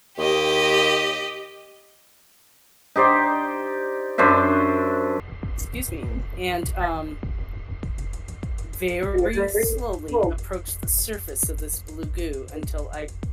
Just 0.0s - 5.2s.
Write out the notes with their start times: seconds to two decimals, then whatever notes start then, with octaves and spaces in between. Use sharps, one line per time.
0.18 D#2 G4 D#5
2.96 D#4 G4 C5 D5
4.18 F#2 D4 C5 E5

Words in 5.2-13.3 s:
excuse me, and, um, very slowly approach the surface of this blue goo until I